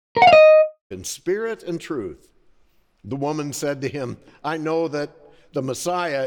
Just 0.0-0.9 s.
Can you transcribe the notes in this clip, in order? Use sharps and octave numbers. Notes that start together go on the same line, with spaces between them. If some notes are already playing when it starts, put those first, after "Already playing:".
A#4
F#5
F5
D#5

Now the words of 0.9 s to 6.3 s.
in spirit and truth. The woman said to him, I know that the Messiah